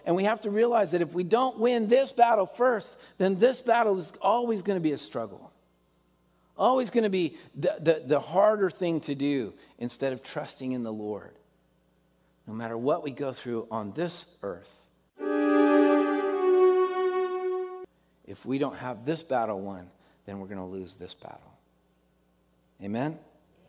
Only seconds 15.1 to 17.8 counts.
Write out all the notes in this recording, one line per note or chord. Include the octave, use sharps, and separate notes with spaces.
D4 G4 G#4
F#4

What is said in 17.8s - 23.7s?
if we don't have this battle won, then we're going to lose this battle. Amen?